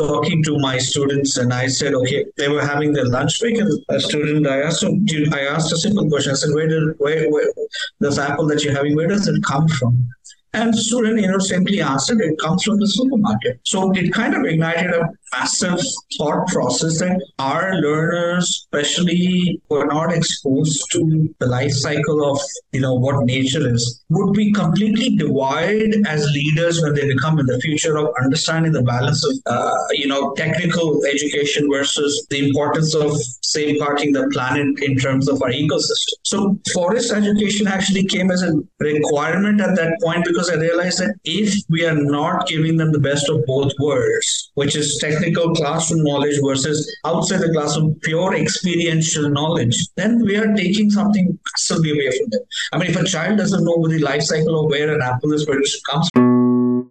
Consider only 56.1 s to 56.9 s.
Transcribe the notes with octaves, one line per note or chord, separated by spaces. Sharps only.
B2